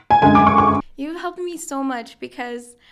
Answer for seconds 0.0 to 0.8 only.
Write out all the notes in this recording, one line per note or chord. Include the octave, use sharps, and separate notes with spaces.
G#5
F#2 D3 G#3 G#5
D6
C#6
C#6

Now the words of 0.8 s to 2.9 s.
you've helped me so much because